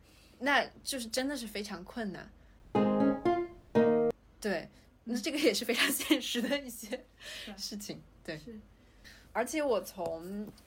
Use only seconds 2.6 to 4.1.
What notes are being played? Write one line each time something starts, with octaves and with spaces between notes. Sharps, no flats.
D#3 G#3 C4 G#4
C#4
F4
D#3 A#3 D#4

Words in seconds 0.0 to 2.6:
那就是真的是非常困难。